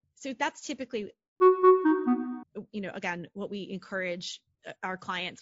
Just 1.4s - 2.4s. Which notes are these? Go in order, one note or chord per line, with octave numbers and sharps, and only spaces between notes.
F#4
F#4
D#4
B3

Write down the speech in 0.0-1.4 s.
so that's typically,